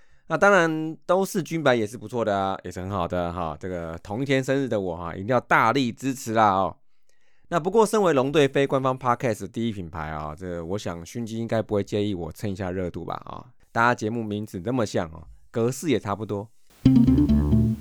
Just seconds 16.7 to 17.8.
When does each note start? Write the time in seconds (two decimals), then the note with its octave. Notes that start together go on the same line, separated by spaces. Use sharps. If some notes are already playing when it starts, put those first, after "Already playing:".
16.85 C3 C4
16.96 A#3
17.07 D2 C4
17.18 D4
17.29 D2 A3
17.51 A#2 A3